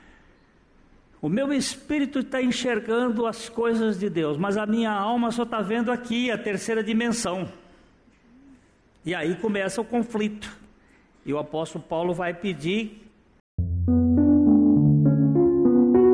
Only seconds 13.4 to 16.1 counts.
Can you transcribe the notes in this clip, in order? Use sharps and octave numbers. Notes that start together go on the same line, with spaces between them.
F2
B3
D4
A3
D3
C#4
F4
B3
F#4